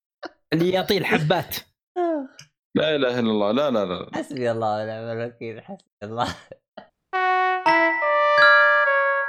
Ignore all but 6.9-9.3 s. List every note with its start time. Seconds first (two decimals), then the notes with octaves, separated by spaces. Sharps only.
7.14 F#4
7.66 E4 A#5 B6
8.03 D5
8.38 F6 G#6
8.86 C#5